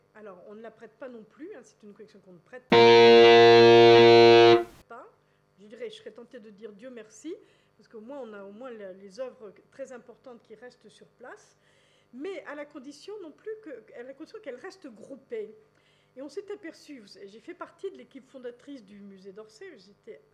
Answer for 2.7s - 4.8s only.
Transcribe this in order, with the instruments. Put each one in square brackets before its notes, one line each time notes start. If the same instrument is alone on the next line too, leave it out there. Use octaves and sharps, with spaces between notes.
[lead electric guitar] F4 A#4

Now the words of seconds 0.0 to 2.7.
Alors, on ne la prête pas non plus, hein, c'est une collection qu'on ne prête